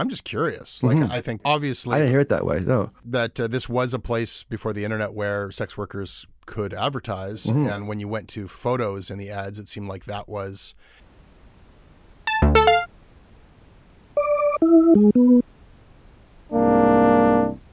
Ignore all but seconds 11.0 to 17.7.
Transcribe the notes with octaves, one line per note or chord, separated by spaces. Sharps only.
A5
D2
A4
F5
D5
E4
G#3
B3
C2 G#2 A#3 D4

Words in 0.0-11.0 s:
I'm just curious. Like mm-hmm. I think obviously I didn't hear it that way. No, that uh, this was a place before the internet where sex workers could advertise, mm-hmm. and when you went to photos in the ads, it seemed like that was.